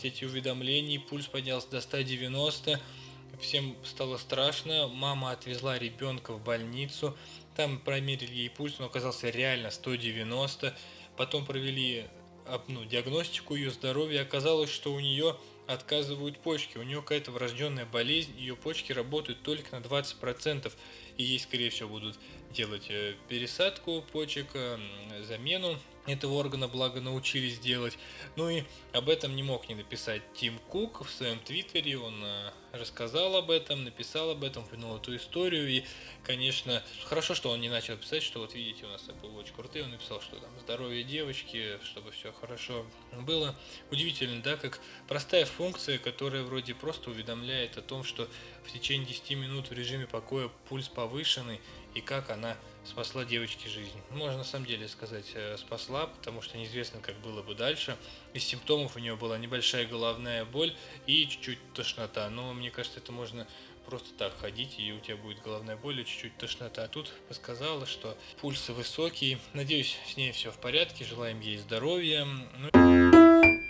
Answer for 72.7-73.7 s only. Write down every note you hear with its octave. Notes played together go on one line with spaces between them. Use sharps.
F2
E4
D7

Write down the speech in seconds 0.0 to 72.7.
эти уведомления, пульс поднялся до 190, всем стало страшно, мама отвезла ребенка в больницу, там промерили ей пульс, он оказался реально 190, потом провели ну, диагностику ее здоровья, оказалось, что у нее отказывают почки. У нее какая-то врожденная болезнь, ее почки работают только на 20%. И ей, скорее всего, будут делать э, пересадку почек, э, замену этого органа, благо научились делать. Ну и об этом не мог не написать Тим Кук в своем твиттере. Он э, рассказал об этом, написал об этом, упомянул эту историю. И, конечно, хорошо, что он не начал писать, что вот видите, у нас Apple Watch крутые. Он написал, что там здоровье девочки, чтобы все хорошо было. Удивительно, да, как простая функция, которая вроде просто уведомляет о том, что в течение 10 минут в режиме покоя пульс повышенный, и как она спасла девочке жизнь. Можно на самом деле сказать э, спасла, потому что неизвестно, как было бы дальше. Из симптомов у нее была небольшая головная боль и чуть-чуть тошнота. Но мне кажется, это можно просто так ходить, и у тебя будет головная боль и чуть-чуть тошнота. А тут сказала, что пульс высокий. Надеюсь, с ней все в порядке. Желаем ей здоровья. Ну